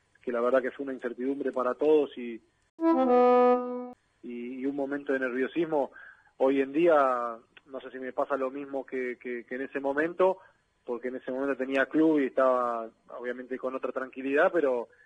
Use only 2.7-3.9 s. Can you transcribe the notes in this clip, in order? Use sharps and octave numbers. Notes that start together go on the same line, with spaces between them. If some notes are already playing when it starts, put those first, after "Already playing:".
E4
C4
B3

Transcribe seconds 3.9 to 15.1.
y, un momento de nerviosismo hoy en día no sé si me pasa lo mismo que, que, en ese momento porque en ese momento tenía club y estaba obviamente con otra tranquilidad pero